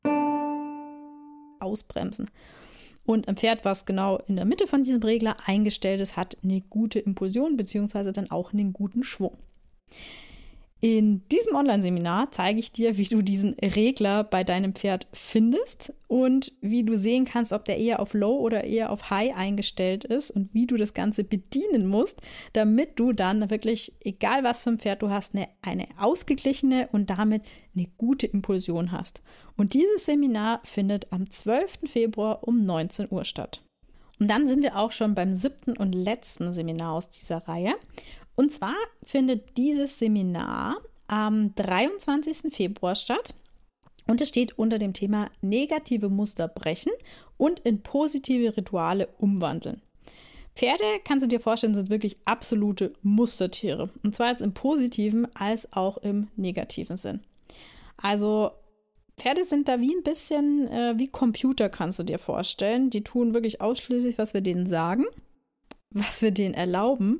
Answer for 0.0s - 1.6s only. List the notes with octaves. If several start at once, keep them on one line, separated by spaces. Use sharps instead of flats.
D4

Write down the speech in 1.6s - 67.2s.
ausbremsen. Und ein Pferd, was genau in der Mitte von diesem Regler eingestellt ist, hat eine gute Impulsion beziehungsweise dann auch einen guten Schwung. In diesem Online-Seminar zeige ich dir, wie du diesen Regler bei deinem Pferd findest und wie du sehen kannst, ob der eher auf Low oder eher auf High eingestellt ist und wie du das Ganze bedienen musst, damit du dann wirklich, egal was für ein Pferd du hast, eine, eine ausgeglichene und damit eine gute Impulsion hast. Und dieses Seminar findet am 12. Februar um 19 Uhr statt. Und dann sind wir auch schon beim siebten und letzten Seminar aus dieser Reihe. Und zwar findet dieses Seminar am 23. Februar statt. Und es steht unter dem Thema negative Muster brechen und in positive Rituale umwandeln. Pferde, kannst du dir vorstellen, sind wirklich absolute Mustertiere. Und zwar jetzt im positiven als auch im negativen Sinn. Also Pferde sind da wie ein bisschen äh, wie Computer, kannst du dir vorstellen. Die tun wirklich ausschließlich, was wir denen sagen, was wir denen erlauben